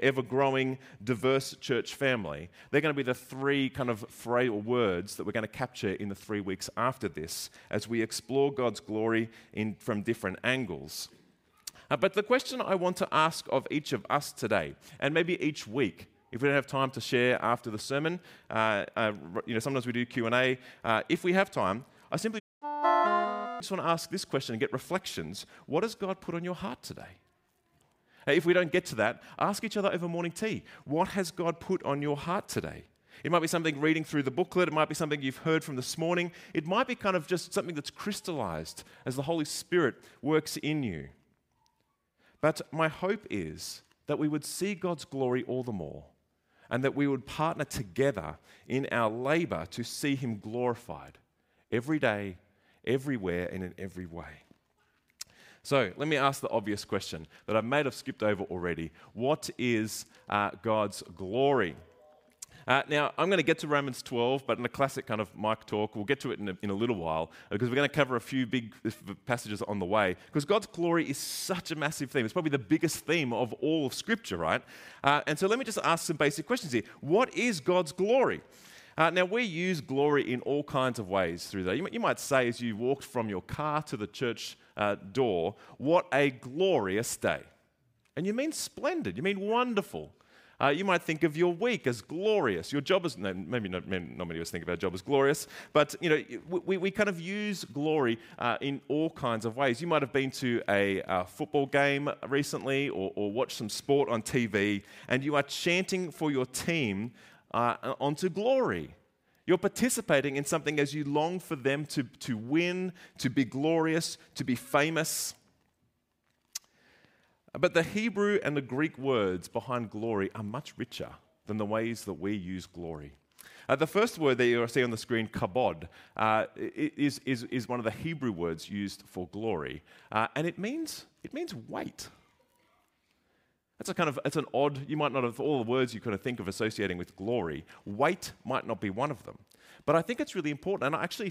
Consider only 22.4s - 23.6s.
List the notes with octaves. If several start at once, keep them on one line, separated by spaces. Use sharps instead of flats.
D4
F4 E5
G#3 F5
B3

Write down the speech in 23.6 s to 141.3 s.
just want to ask this question and get reflections. What has God put on your heart today? If we don't get to that, ask each other over morning tea. What has God put on your heart today? It might be something reading through the booklet. It might be something you've heard from this morning. It might be kind of just something that's crystallized as the Holy Spirit works in you. But my hope is that we would see God's glory all the more and that we would partner together in our labor to see Him glorified every day, everywhere, and in every way. So let me ask the obvious question that I may have skipped over already. What is uh, God's glory? Uh, now, I'm going to get to Romans 12, but in a classic kind of Mike talk, we'll get to it in a, in a little while because we're going to cover a few big passages on the way. Because God's glory is such a massive theme. It's probably the biggest theme of all of Scripture, right? Uh, and so let me just ask some basic questions here. What is God's glory? Uh, now, we use glory in all kinds of ways through that. You, you might say, as you walked from your car to the church uh, door, what a glorious day. And you mean splendid, you mean wonderful. Uh, you might think of your week as glorious. Your job is, no, maybe not, maybe not many of us think of our job as glorious, but you know, we, we kind of use glory uh, in all kinds of ways. You might have been to a, a football game recently or, or watched some sport on TV, and you are chanting for your team uh, onto glory. You're participating in something as you long for them to, to win, to be glorious, to be famous. But the Hebrew and the Greek words behind glory are much richer than the ways that we use glory. Uh, the first word that you'll see on the screen, kabod, uh, is, is, is one of the Hebrew words used for glory, uh, and it means, it means weight. That's a kind of, it's an odd, you might not have, all the words you kind of think of associating with glory, weight might not be one of them. But I think it's really important, and I actually